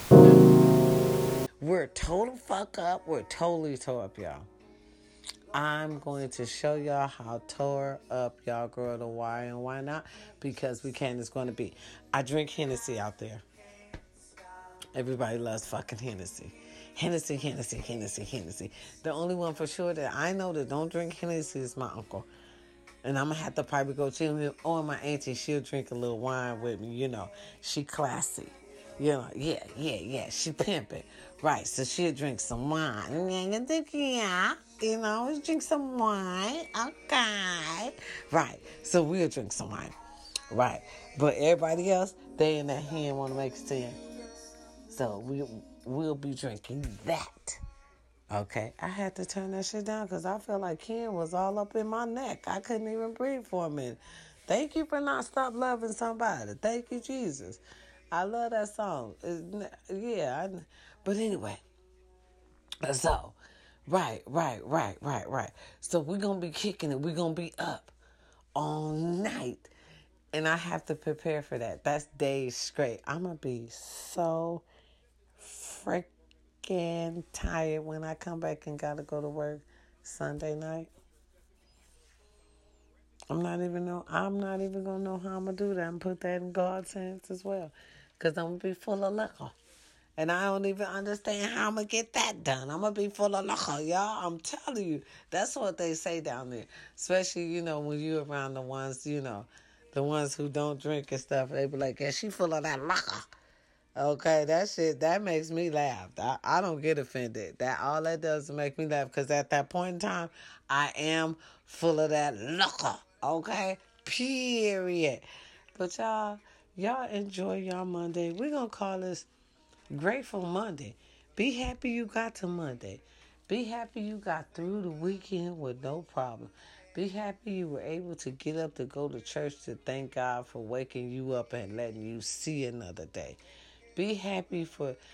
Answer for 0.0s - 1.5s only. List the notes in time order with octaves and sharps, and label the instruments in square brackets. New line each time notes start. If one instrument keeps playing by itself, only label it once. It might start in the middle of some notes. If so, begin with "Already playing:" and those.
[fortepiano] C3 D#3 F#3 A#3